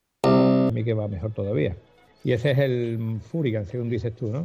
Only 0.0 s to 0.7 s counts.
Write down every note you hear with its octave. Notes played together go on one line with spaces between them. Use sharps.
C2